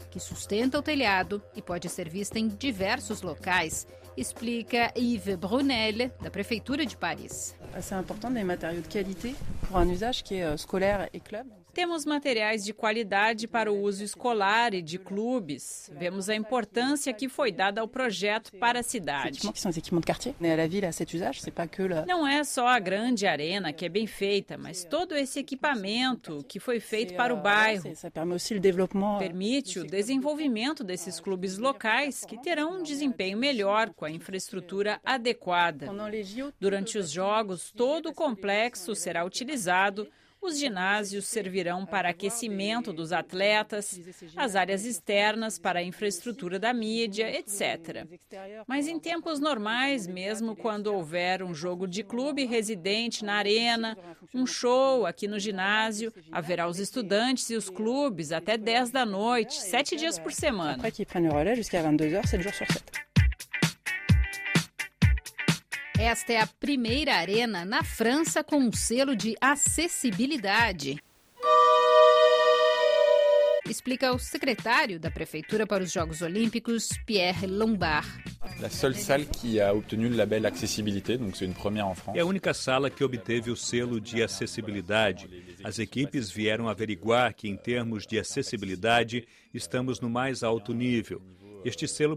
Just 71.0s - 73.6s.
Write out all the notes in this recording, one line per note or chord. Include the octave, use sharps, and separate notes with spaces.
B4 D#5 D6
D5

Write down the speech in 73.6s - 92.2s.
explica o secretário da Prefeitura para os Jogos Olímpicos, Pierre Lombard. La seule salle qui a obtenu le label accessibilité, donc c'est une première en France. É a única sala que obteve o selo de acessibilidade. As equipes vieram averiguar que em termos de acessibilidade estamos no mais alto nível. Este selo